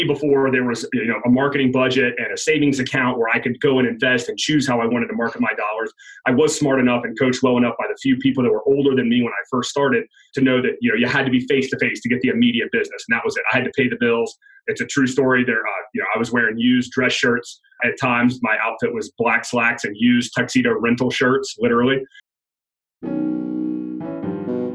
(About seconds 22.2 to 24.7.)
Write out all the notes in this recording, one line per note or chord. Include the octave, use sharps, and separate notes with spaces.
B1 D#3 C#4
E3 C#4
G2 D#3 F3
B2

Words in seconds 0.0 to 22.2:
before there was you know a marketing budget and a savings account where I could go and invest and choose how I wanted to market my dollars. I was smart enough and coached well enough by the few people that were older than me when I first started to know that you know you had to be face to face to get the immediate business, and that was it. I had to pay the bills. It's a true story. There, uh, you know, I was wearing used dress shirts at times. My outfit was black slacks and used tuxedo rental shirts, literally.